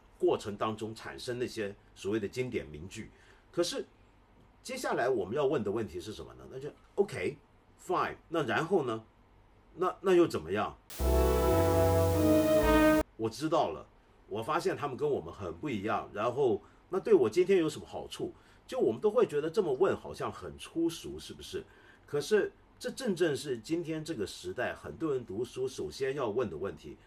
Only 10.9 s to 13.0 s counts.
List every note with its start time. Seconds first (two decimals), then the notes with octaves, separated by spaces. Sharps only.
11.00 C2 E3 E4 F#4 A4
11.52 F#2
12.15 D3 A3 D#4 D#5
12.63 A1 D#4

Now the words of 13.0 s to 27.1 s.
我知道了。我发现他们跟我们很不一样。然后那对我今天有什么好处？就我们都会觉得这么问好像很粗俗，是不是？可是这正正是今天这个时代很多人读书首先要问的问题。